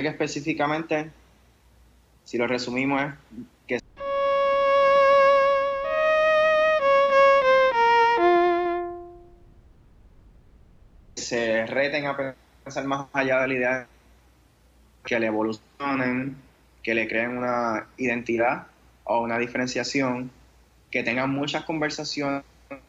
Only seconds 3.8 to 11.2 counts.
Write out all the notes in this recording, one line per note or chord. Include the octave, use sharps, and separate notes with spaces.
C#5
D#5
C#5
C#5
C5
A#4
F4